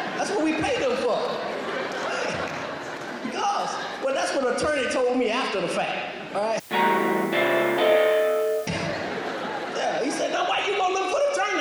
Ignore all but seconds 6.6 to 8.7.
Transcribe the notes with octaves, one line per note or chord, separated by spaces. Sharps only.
E2 G3 A3 F#4 G5 A#5
C#3 F4 C5 D5 E5
A4 D5 D#5 F5 A5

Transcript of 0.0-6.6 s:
That's what we pay them for. Because, well, that's what attorney told me after the fact. All right?